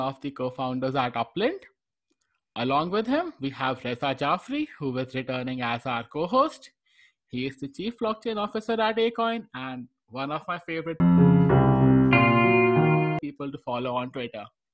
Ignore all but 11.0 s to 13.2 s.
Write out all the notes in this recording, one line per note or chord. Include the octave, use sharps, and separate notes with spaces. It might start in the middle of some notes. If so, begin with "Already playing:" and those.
Already playing: F2
C#3
C2
C3
A#2 F4
F#3
D#3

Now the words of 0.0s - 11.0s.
of the co founders at Upland. Along with him, we have Reza Jafery, who is returning as our co host. He is the chief blockchain officer at Acoin and one of my favorite